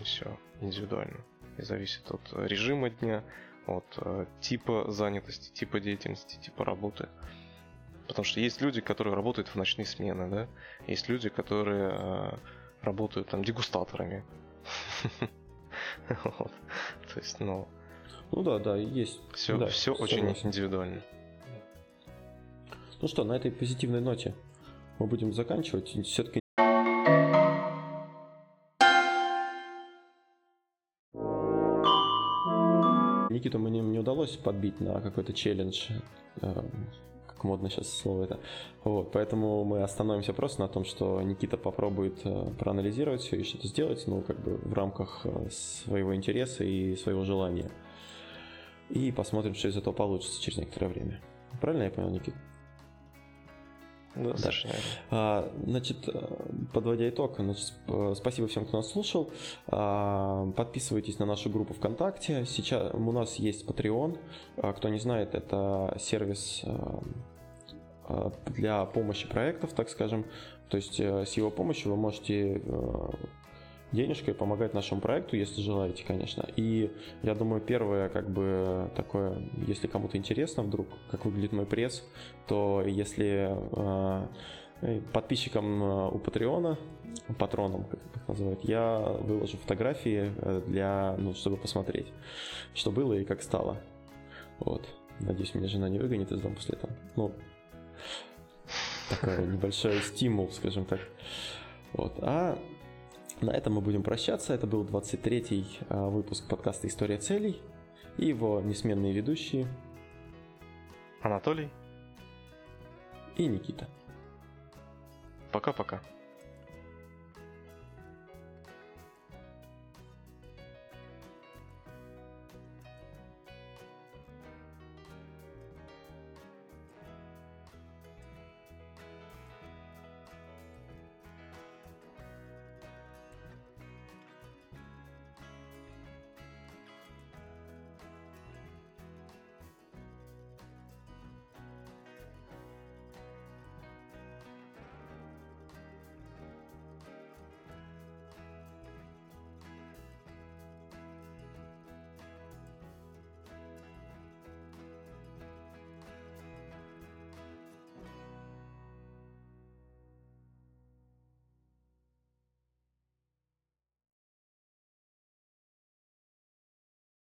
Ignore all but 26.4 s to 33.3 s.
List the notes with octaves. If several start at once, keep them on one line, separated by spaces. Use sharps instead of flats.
A#3 F4 C#5 E5 A5 C#6
F4
D#3 C#4 B4 D#5 E5
F#3 D#5 A#5 C6
F4 G5
A1 D#3
B5 C6 D6
F3 A3 E4
G3 B3 C#4 D6